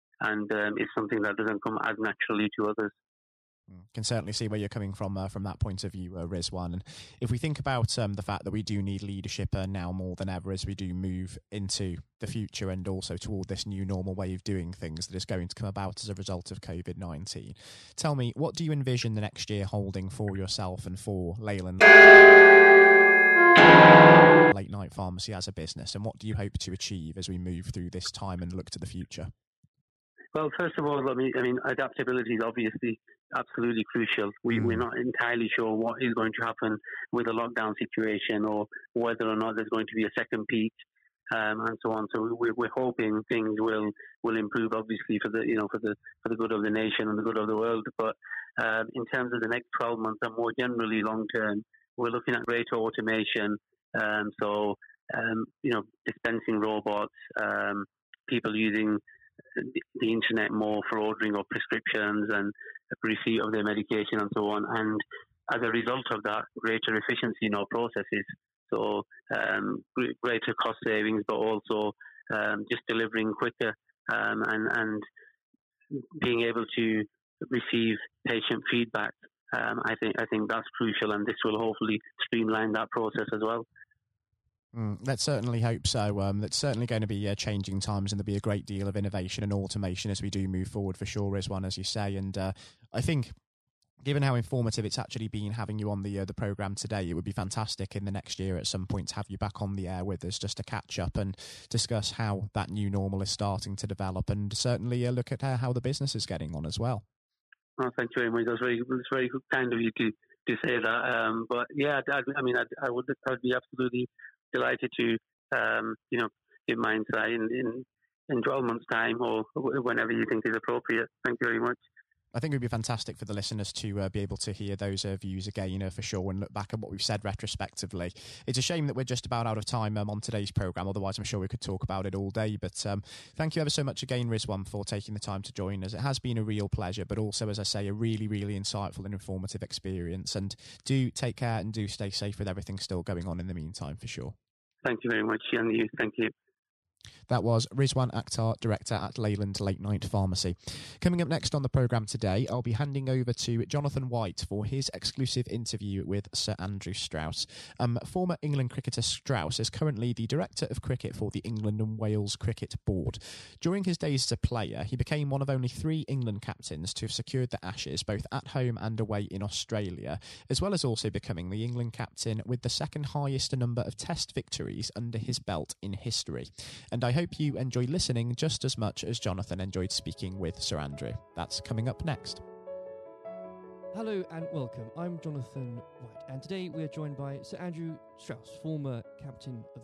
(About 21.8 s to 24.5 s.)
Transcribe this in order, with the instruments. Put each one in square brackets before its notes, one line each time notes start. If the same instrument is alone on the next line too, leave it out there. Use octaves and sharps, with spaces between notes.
[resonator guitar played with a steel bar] F#3 G#3 A3 [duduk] G4 [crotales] G#6 C7 D#7
[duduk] F4
[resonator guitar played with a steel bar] F2 G#3 [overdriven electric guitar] D#3 F3 [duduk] B4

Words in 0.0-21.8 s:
and um, it's something that doesn't come as naturally to others. Can certainly see where you're coming from uh, from that point of view, uh, Rizwan. And if we think about um, the fact that we do need leadership uh, now more than ever as we do move into the future and also toward this new normal way of doing things that is going to come about as a result of COVID 19, tell me, what do you envision the next year holding for yourself and for Leyland